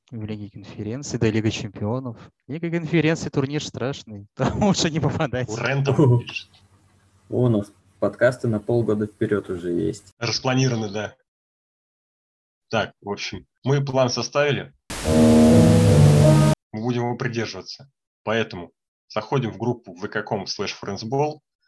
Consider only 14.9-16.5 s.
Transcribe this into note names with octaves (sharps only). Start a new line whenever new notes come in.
D#2 A2
G#2 E3
D2 G2
G#3 D#4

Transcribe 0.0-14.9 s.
В Лиге конференции, да, Лига чемпионов. Лига конференции турнир страшный. Там лучше не попадать. Рэндом. У нас подкасты на полгода вперед уже есть. Распланированы, да. Так, в общем, мы план составили,